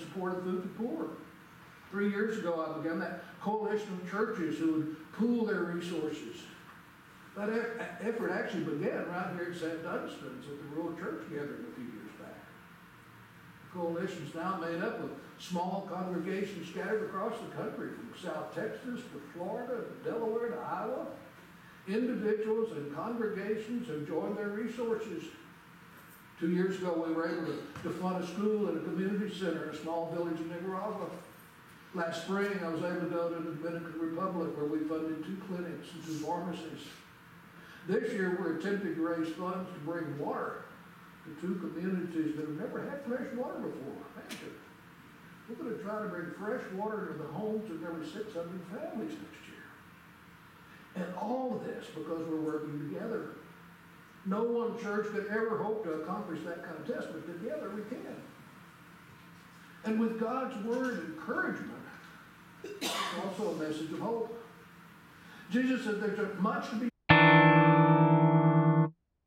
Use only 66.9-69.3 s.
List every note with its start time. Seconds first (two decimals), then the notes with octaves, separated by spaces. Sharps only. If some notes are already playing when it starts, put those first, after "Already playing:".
67.10 D#3 E3 D4